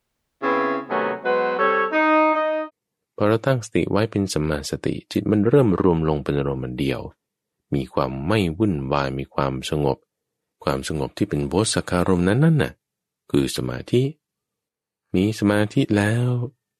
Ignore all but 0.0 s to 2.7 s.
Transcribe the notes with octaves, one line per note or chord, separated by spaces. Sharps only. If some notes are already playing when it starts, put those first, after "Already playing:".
C#3 B3 C4 E4
C3 D#3 F#3 A3 B3 C#4
F#3 G#3 B3 B4 C5
G3 C4 A4 C#5
D#4
D#4 D#5